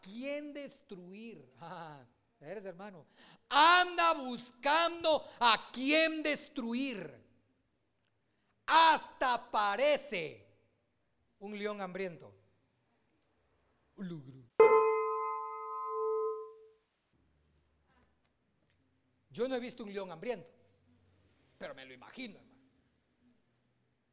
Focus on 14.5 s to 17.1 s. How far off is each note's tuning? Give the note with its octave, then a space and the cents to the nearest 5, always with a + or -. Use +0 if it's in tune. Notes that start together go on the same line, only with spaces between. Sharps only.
A4 +0 C6 -20 D#6 +20